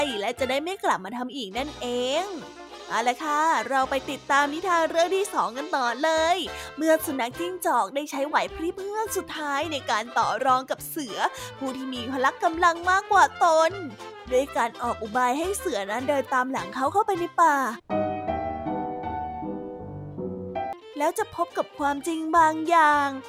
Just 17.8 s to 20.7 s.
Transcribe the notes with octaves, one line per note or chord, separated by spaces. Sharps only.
G2 D#3 D#5 F#5
D#2 E5 G5
D#3 G3 B3 F#5 A5
D#2 F#5 A5
D#3 G3 B3
G1
F#2 F#3 B3
E5 G5